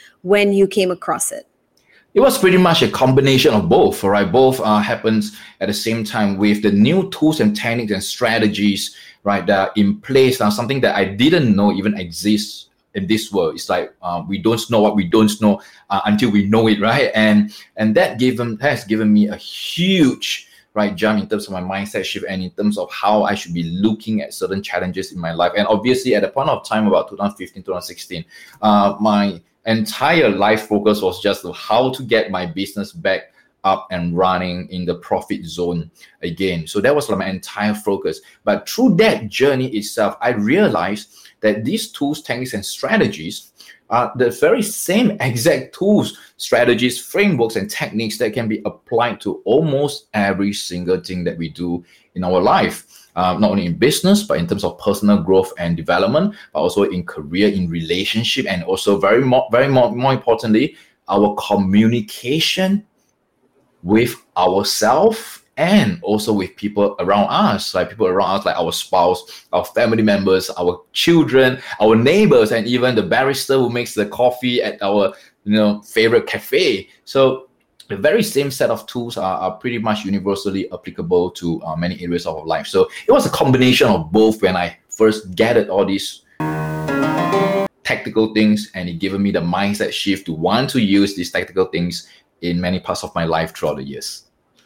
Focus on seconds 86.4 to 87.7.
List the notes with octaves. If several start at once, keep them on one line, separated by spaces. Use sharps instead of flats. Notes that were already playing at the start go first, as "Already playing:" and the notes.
Already playing: D#2 D#3
C#3 C#4
D#3 D#4
F3 F4
G3 G4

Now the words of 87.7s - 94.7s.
tactical things and it given me the mindset shift to want to use these tactical things in many parts of my life throughout the years.